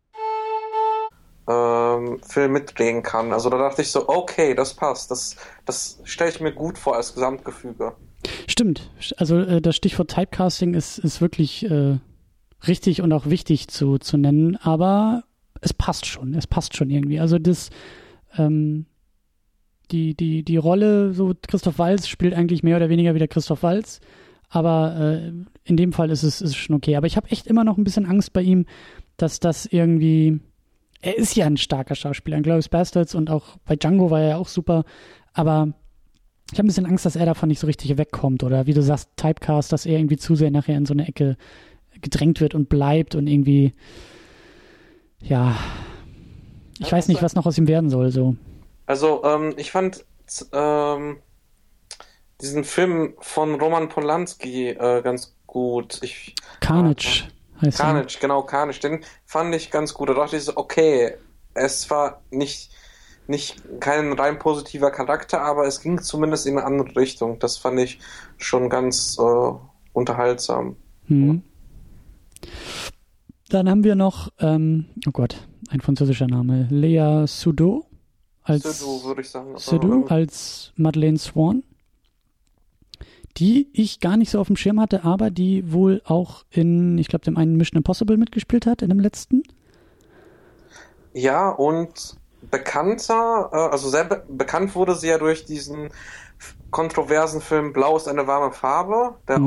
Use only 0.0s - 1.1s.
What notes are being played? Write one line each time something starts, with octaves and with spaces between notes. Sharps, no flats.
A4
A4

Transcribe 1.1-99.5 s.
ähm, Film mitdrehen kann. Also da dachte ich so, okay, das passt. Das, das stelle ich mir gut vor als Gesamtgefüge. Stimmt. Also äh, das Stichwort Typecasting ist, ist wirklich äh, richtig und auch wichtig zu, zu nennen, aber es passt schon. Es passt schon irgendwie. Also das ähm, die, die, die Rolle, so Christoph Walz spielt eigentlich mehr oder weniger wieder Christoph Walz. Aber äh, in dem Fall ist es, ist schon okay. Aber ich habe echt immer noch ein bisschen Angst bei ihm, dass das irgendwie. Er ist ja ein starker Schauspieler, in Glorious Bastards und auch bei Django war er ja auch super. Aber ich habe ein bisschen Angst, dass er davon nicht so richtig wegkommt. Oder wie du sagst, Typecast, dass er irgendwie zu sehr nachher in so eine Ecke gedrängt wird und bleibt und irgendwie ja, ich Ja, weiß nicht, also- was noch aus ihm werden soll. So Also, ähm, ich fand ähm, diesen Film von Roman Polanski äh, ganz gut. Ich, Carnage heißt er. Carnage, genau, Carnage, den fand ich ganz gut. Da dachte ich so, okay, es war nicht, nicht kein rein positiver Charakter, aber es ging zumindest in eine andere Richtung. Das fand ich schon ganz äh, unterhaltsam. Mhm. Dann haben wir noch, ähm, oh Gott, ein französischer Name, Lea Sudot als Sudou, würde ich sagen. Sudou Ähm, als Madeleine Swan, die ich gar nicht so auf dem Schirm hatte, aber die wohl auch in, ich glaube, dem einen Mission Impossible mitgespielt hat, in dem letzten. Ja, und bekannter, äh, also sehr be bekannt wurde sie ja durch diesen kontroversen Film Blau ist eine warme Farbe, der Mhm.